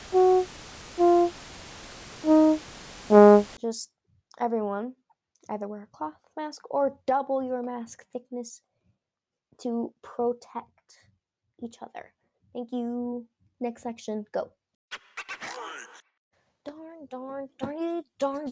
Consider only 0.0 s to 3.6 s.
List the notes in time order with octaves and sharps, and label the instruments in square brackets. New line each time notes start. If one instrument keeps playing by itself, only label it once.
[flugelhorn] F#4
F4
D#4
G#3